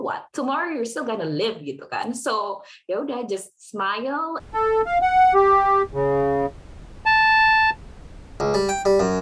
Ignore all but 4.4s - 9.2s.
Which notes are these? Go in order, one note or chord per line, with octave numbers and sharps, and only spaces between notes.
A4
F5
F#5
G4
C#3
A5
C#2
G3
G5
G3
F#2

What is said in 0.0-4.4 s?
what? Tomorrow you're still gonna live gitu kan. So ya udah just smile